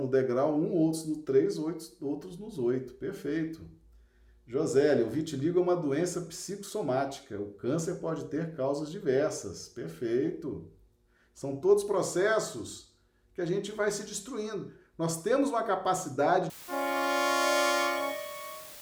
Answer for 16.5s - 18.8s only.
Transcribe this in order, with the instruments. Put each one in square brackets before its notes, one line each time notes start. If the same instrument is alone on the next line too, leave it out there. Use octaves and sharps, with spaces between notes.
[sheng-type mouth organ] C#4 [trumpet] F4 [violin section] D5 D#5 C#6